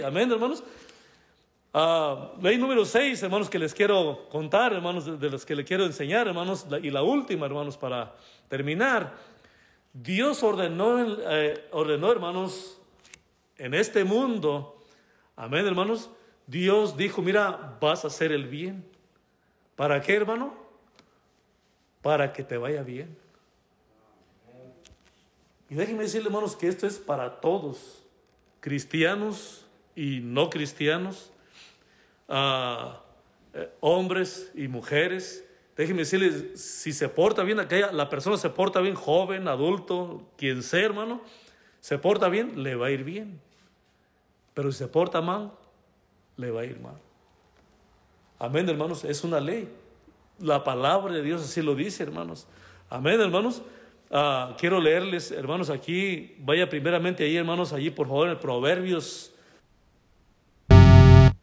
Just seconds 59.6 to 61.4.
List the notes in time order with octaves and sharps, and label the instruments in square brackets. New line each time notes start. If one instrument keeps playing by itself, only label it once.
[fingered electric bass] G1 F#2 F3 [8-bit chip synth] C3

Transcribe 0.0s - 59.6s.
Amén, hermanos. Uh, ley número 6, hermanos, que les quiero contar, hermanos, de, de los que le quiero enseñar, hermanos, y la última, hermanos, para terminar. Dios ordenó, eh, ordenó, hermanos, en este mundo, amén, hermanos, Dios dijo, mira, vas a hacer el bien. ¿Para qué, hermano? Para que te vaya bien. Y déjenme decirle, hermanos, que esto es para todos, cristianos y no cristianos a eh, hombres y mujeres. Déjenme decirles, si se porta bien, aquella, la persona se porta bien, joven, adulto, quien sea, hermano, se porta bien, le va a ir bien. Pero si se porta mal, le va a ir mal. Amén, hermanos, es una ley. La palabra de Dios así lo dice, hermanos. Amén, hermanos. Uh, quiero leerles, hermanos, aquí, vaya primeramente ahí, hermanos, allí por favor, en Proverbios